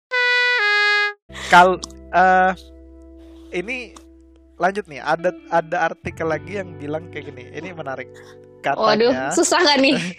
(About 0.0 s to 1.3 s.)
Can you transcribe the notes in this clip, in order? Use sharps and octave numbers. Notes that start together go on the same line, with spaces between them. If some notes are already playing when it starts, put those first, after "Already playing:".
B4
G#4